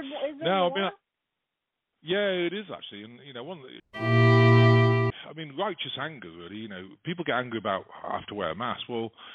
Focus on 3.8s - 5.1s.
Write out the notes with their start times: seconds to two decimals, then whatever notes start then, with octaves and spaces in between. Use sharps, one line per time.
3.98 A#2 E4 G4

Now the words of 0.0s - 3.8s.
Is there No, I more? mean, I- Yeah, it is actually, and you know, one.